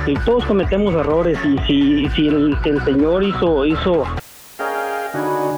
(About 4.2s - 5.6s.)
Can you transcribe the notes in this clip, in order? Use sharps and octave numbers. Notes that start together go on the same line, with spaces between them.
C#4 G#4 A#4 D#5 F5 G5
D3 D4 D#4 F#4 G#5 B5